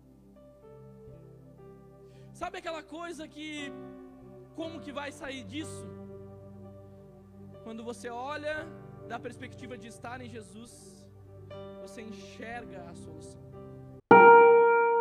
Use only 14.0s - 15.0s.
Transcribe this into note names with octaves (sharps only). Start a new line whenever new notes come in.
A#4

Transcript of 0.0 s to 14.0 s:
Sabe aquela coisa que como que vai sair disso? Quando você olha da perspectiva de estar em Jesus, você enxerga a solução